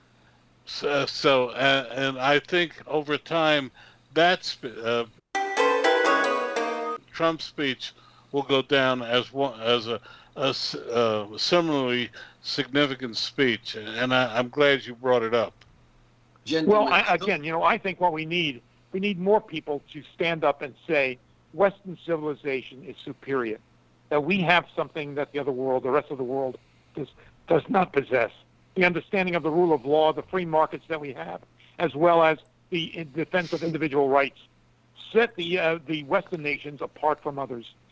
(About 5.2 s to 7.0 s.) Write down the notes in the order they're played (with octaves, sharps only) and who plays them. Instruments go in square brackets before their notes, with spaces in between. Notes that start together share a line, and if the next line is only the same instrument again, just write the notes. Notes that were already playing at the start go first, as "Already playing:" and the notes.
[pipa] G4
C#4 A4 B4 C5
E4 G4 A#4 B4
C#3 G#3 C#5
B3
A#3 D#4